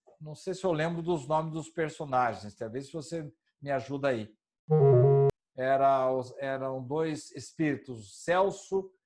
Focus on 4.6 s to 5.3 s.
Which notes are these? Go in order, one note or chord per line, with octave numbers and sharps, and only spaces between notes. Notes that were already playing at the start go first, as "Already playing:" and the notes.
D#3
C#3
B2
C#3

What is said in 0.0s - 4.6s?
não sei se eu lembro dos nomes dos personagens, talvez se você me ajuda aí.